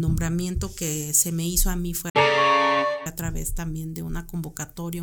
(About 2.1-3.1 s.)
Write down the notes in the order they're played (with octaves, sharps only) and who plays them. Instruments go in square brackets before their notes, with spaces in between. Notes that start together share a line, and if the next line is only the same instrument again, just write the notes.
[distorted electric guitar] C#3 [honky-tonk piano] A4 A#5 [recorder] D5 [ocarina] D6
[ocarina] C#6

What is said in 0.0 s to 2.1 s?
nombramiento que se me hizo a mí fue